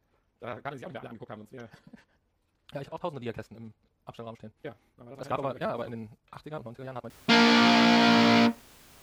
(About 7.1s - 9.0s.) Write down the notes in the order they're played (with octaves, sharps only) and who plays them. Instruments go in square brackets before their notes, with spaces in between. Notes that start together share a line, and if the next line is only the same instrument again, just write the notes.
[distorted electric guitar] A#3 D4